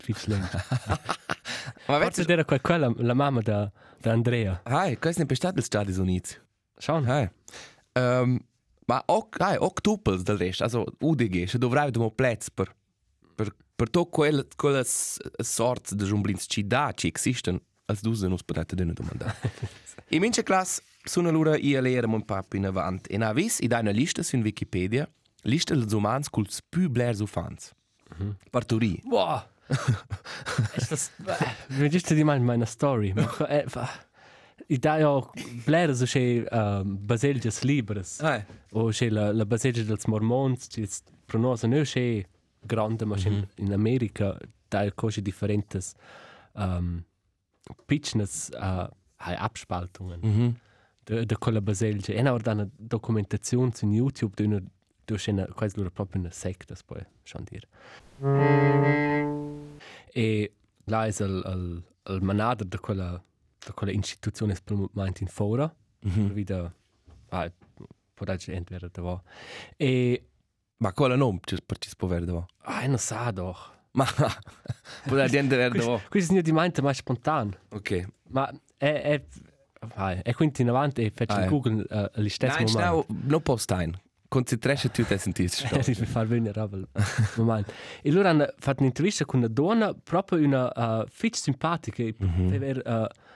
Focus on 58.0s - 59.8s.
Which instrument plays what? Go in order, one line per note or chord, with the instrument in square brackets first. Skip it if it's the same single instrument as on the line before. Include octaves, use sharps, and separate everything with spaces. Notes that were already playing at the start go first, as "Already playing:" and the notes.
[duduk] C#3
[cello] D3
D3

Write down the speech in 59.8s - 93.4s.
E là è il il il manager de quella de quella istituzione promuovente in fora. Mm -hmm. Wieder ah, darci entweder da va. E Ma quella non ci per ci spoverde va. ah, non sa doch. Ma può da gente verde va. Questo è di mente ma spontan. Ok. Ma è è è quindi in avanti e faccio Ah. Google uh, agli stessi momenti. schnell, no postain. Concentrasci tu te sentire. Ja, ich bin far vulnerabel. Moment. E loro hanno fatto un'intervista con una donna, proprio una uh, fitch simpatica, mm -hmm. pareva, uh,